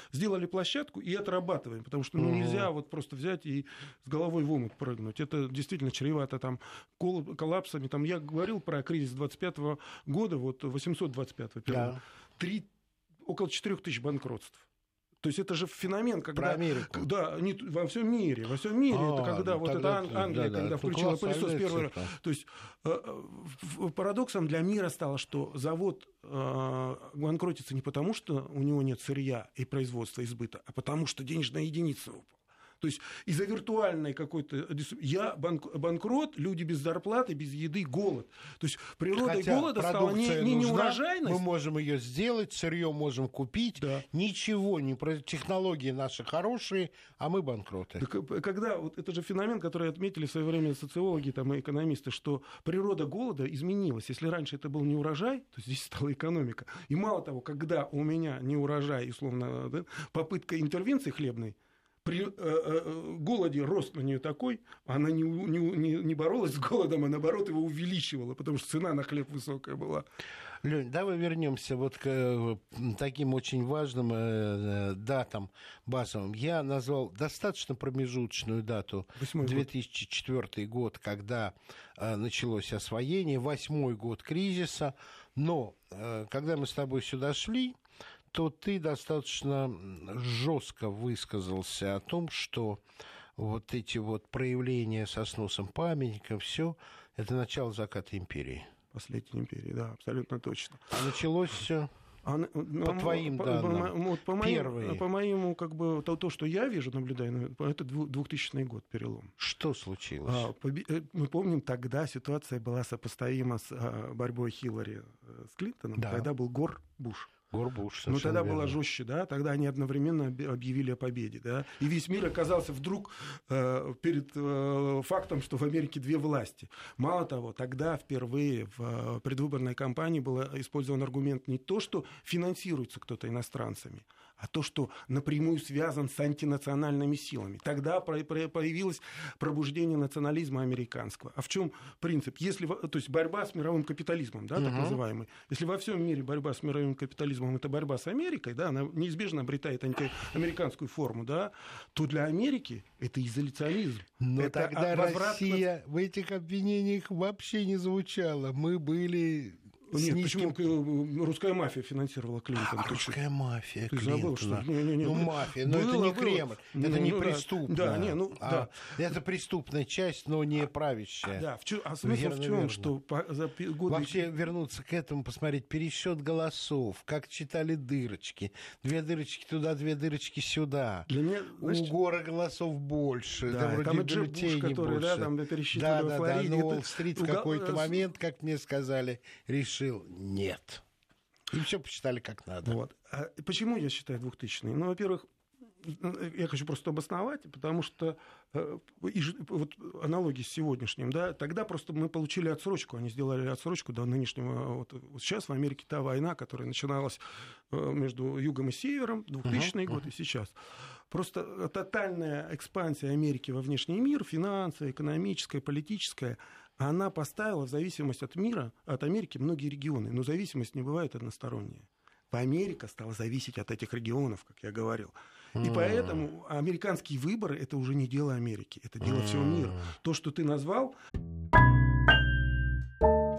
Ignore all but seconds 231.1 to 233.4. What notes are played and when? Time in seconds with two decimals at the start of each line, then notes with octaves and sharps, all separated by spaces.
231.14 E2
231.53 B1 C#3 B5 G#6
232.08 G6 F7
233.01 D2 A4 D#5 A5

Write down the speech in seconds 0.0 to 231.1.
сделали площадку и отрабатываем, потому что ну, нельзя вот просто взять и с головой в омут прыгнуть. Это действительно чревато там коллапсами. Там, я говорил про кризис 25 года, вот 825 да. 3, около 4 тысяч банкротств. То есть это же феномен, когда... Про Америку. Да, не, во всем мире. Во всем мире. А, это когда ну, вот эта Англия, да, когда да, включила пылесос первый раз. То есть э, э, парадоксом для мира стало, что завод э, банкротится не потому, что у него нет сырья и производства избыта, а потому что денежная единица упала. То есть из-за виртуальной какой-то... Я банк, банкрот, люди без зарплаты, без еды, голод. То есть природой Хотя голода стала не, не нужна, неурожайность. Мы можем ее сделать, сырье можем купить. Да. Ничего, не про технологии наши хорошие, а мы банкроты. Так, э, когда, вот это же феномен, который отметили в свое время социологи там, и экономисты, что природа голода изменилась. Если раньше это был не урожай, то здесь стала экономика. И мало того, когда у меня не урожай, условно, да, попытка интервенции хлебной, при э, э, голоде рост на нее такой, она не, не, не боролась с голодом, а наоборот его увеличивала, потому что цена на хлеб высокая была. Лень, давай вернемся вот к э, таким очень важным э, датам базовым. Я назвал достаточно промежуточную дату 2004 год. год, когда э, началось освоение, восьмой год кризиса. Но когда мы с тобой сюда шли, то ты достаточно жестко высказался о том, что вот эти вот проявления со сносом памятников, все, это начало заката империи. Последней империи, да, абсолютно точно. А началось все а, по твоим по, данным, по, по, моим, по моему, как бы, то, то, что я вижу, наблюдаю, ну, это 2000 год перелом. Что случилось? А, э, мы помним, тогда ситуация была сопоставима с а, борьбой Хиллари э, с Клинтоном, да. когда был Гор Буш. Горбуш, Ну, тогда верно. было жестче, да, тогда они одновременно объявили о победе, да, и весь мир оказался вдруг э, перед э, фактом, что в Америке две власти. Мало того, тогда впервые в э, предвыборной кампании был использован аргумент не то, что финансируется кто-то иностранцами, а то, что напрямую связан с антинациональными силами. Тогда появилось пробуждение национализма американского. А в чем принцип? Если, то есть борьба с мировым капитализмом, да, так угу. называемый. Если во всем мире борьба с мировым капитализмом это борьба с Америкой, да, она неизбежно обретает антиамериканскую форму, да, то для Америки это изоляционизм. Но это тогда возврат... Россия в этих обвинениях вообще не звучала. Мы были нет, низким... почему русская мафия финансировала Клинтона? А, русская мафия Ты Клинтона. забыл, что... Не, не, не, ну, мафия, но было, это не было. Кремль, ну, это не ну, преступно. Да, не, ну, а, да. Это преступная часть, но не правящая. А, да, в чё, а смысл верно, в чем, верно. что по, за годы... Вообще вернуться к этому, посмотреть пересчет голосов, как читали дырочки. Две дырочки туда, две дырочки сюда. Для меня, значит... У гора голосов больше. Да, да там и Джеб Буш, который, больше. да, там пересчитывали да, да, да, но Уолл-стрит в какой-то момент, как мне сказали, решил, нет. И все посчитали как надо. Вот. А почему я считаю 2000 Ну, во-первых, я хочу просто обосновать, потому что э, вот аналогии с сегодняшним, да, тогда просто мы получили отсрочку, они сделали отсрочку до нынешнего, вот, вот сейчас в Америке та война, которая начиналась э, между югом и севером, 2000 uh-huh, год uh-huh. и сейчас. Просто тотальная экспансия Америки во внешний мир, финансовая, экономическая, политическая, она поставила в зависимость от мира, от Америки многие регионы, но зависимость не бывает односторонняя. Америка стала зависеть от этих регионов, как я говорил. И поэтому американские выборы это уже не дело Америки, это дело всего мира. То, что ты назвал